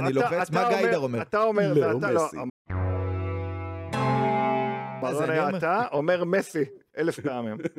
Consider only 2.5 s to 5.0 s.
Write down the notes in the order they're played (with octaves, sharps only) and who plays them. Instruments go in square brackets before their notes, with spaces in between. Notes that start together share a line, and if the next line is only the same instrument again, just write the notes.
[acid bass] F#2 [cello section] E3
[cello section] C3 G3 [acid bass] A3 [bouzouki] C4 G#5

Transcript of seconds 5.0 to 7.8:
אני היה אומר- אתה, אומר מסי, אלף פעמים.